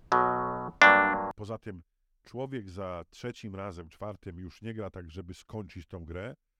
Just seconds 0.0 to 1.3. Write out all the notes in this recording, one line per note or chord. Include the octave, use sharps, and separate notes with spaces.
B1 B2 F#3
G2 F#3 A#3 D4